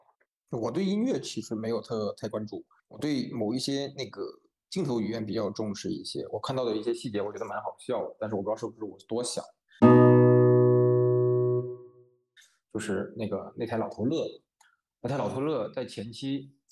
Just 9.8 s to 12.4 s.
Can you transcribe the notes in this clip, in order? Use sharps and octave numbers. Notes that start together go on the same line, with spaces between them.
B2 D#4